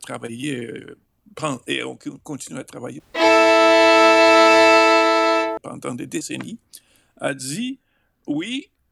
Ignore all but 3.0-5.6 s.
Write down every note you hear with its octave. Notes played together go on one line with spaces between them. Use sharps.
E4 A4